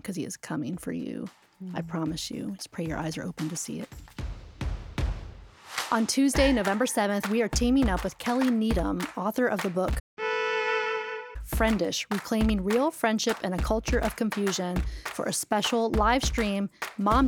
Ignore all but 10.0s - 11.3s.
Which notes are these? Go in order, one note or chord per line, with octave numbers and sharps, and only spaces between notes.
A4 B4